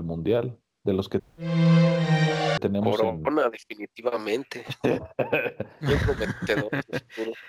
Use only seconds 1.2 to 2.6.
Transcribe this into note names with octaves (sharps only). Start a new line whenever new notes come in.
E3 C5
D#3 G5 A#6
C#5 D5 F5 F#5